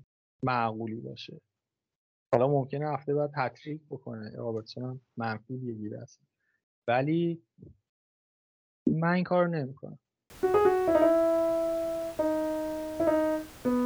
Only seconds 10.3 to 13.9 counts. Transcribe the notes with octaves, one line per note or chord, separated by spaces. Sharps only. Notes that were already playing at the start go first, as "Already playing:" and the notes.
F#4
G#4
F#4
E4
D#4
E4
D#4
E4
D#4
B3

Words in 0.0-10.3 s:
معقولی باشه. حالا ممکنه هفته بعد هتریک بکنه. رابرتسون هم منفی بگیره اصلا. ولی من این کار نمی‌کنم.